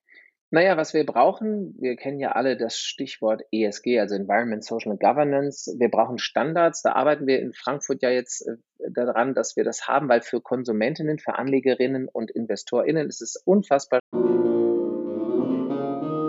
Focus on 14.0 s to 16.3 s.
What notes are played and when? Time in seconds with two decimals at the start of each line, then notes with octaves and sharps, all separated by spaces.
14.13 B2 F3 A#3 D4 F4
14.44 A#2
14.75 G#2
15.06 G#2
15.16 A2
15.28 B2
15.38 C3 F3 A#3 D4 F4 A4
15.69 C#3
16.01 D#3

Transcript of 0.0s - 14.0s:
Naja, was wir brauchen, wir kennen ja alle das Stichwort ESG, also Environment, Social Governance. Wir brauchen Standards. Da arbeiten wir in Frankfurt ja jetzt äh, daran, dass wir das haben, weil für Konsumentinnen, für Anlegerinnen und InvestorInnen ist es unfassbar